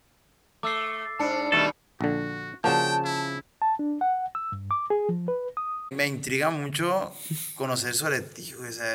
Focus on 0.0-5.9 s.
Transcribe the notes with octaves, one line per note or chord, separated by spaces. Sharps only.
A3 D6 E6 C7
G#2 D4 A5 C#7
B2 D#3 G3 A3 A4
A#1 D3 F#4
C#3 F3 A#3 F#4 G5 A5
E4
A5
D4
F#5
E6
G2
D6
G#4
F3
B4
D#6